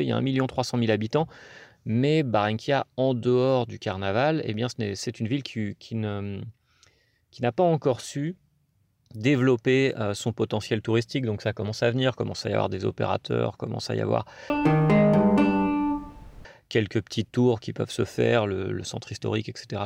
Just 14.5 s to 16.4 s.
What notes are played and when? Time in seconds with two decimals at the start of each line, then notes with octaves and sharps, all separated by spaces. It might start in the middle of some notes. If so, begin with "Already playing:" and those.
Already playing: D4
14.65 D#3
14.90 G#3
15.13 G2
15.38 D4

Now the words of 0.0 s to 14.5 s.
Il y a 1 300 000 habitants. Mais Barranquilla, en dehors du carnaval, eh bien, c'est une ville qui, n'a pas encore su développer euh, son potentiel touristique. Donc ça commence à venir, commence à y avoir des opérateurs, commence à y avoir